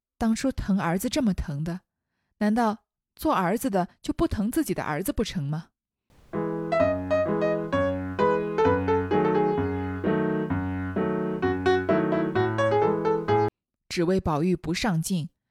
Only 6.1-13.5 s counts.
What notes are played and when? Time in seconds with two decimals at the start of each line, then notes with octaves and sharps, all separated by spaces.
6.33 E3 G#3
6.72 E5
6.80 F#2 D#5
7.11 D#5
7.26 E3 G#3
7.41 D#5
7.73 F#2 C#5
8.19 E3 G#3 B4
8.58 A4
8.65 F#2 B4
8.88 A4
9.11 D#3 F#3 A3 G#4
9.25 A4
9.35 G#4
9.57 F#2
10.04 D#3 F#3 A3
10.50 F#2
10.96 D#3 F#3 A3
11.42 F#2 F#4
11.66 F#4
11.89 D#3 F#3 A3 E4
12.12 E4
12.35 A2 F#4
12.58 C#5
12.71 G#4
12.82 E3 A4
12.86 G#3
13.05 A4
13.28 A2 G#4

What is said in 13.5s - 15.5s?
只为宝玉不上进，